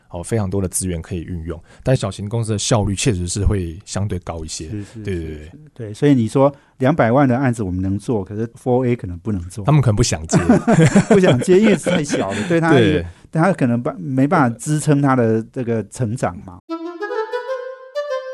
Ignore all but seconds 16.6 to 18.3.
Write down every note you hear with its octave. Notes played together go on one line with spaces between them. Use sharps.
E4
F4
G#4
B4
A4
B4
C5
D5
C5